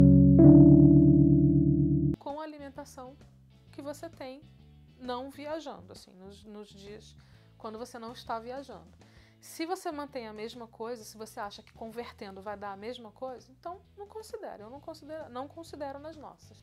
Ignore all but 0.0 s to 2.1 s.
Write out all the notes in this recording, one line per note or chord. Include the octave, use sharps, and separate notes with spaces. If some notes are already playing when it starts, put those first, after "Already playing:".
Already playing: D2 C#3 F#3 C#4
E4
D3 D4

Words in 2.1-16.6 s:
com alimentação que você tem não viajando, assim, nos, nos dias quando você não está viajando. Se você mantém a mesma coisa, se você acha que convertendo vai dar a mesma coisa, então não considere. Eu não considero, não considero nas nossas.